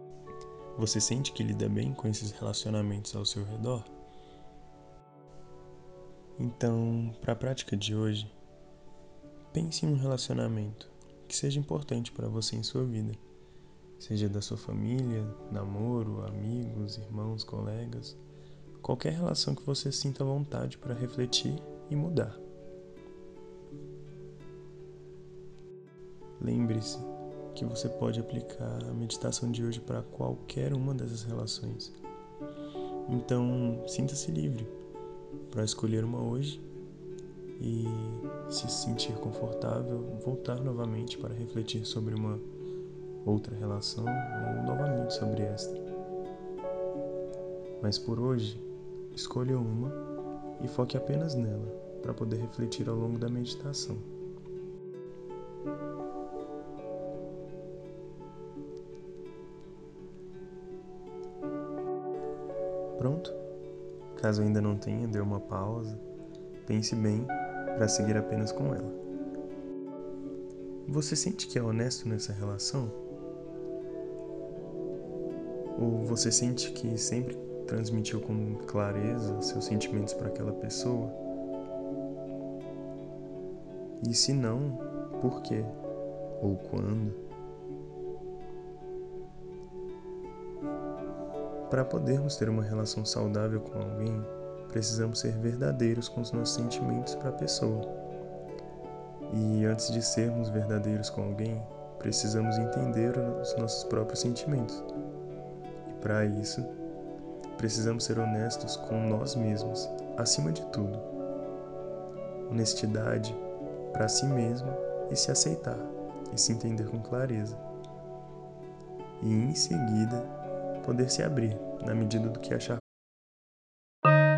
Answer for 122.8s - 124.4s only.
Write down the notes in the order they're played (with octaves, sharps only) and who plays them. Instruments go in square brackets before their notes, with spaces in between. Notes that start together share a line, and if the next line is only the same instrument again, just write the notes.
[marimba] D3 [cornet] D#4